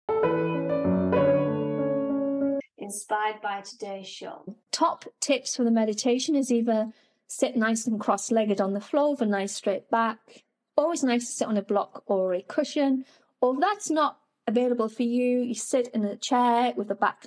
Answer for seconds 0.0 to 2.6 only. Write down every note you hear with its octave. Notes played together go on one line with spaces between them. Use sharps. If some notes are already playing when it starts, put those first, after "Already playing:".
A4
E3 B4
C#4
D5
F#2
B4
D3 C#5
A3
C#4
C#4
C#4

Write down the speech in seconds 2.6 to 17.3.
inspired by today's show. Top tips for the meditation is either sit nice and cross legged on the floor with a nice straight back. Always nice to sit on a block or a cushion. Or if that's not available for you, you sit in a chair with the back